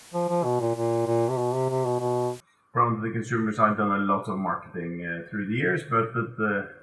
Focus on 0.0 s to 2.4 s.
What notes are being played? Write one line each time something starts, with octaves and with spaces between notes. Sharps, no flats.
F3
F3
B2
A#2
A#2
A#2
C3
B2
C3
C3
B2
B2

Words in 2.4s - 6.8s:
to the consumer side, done a lot of marketing uh, through the years, but, but